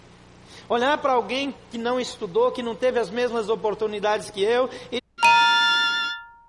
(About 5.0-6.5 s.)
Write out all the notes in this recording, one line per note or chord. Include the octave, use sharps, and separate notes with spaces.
A#5 F6 A6 D#7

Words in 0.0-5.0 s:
Olhar para alguém que não estudou, que não teve as mesmas oportunidades que eu e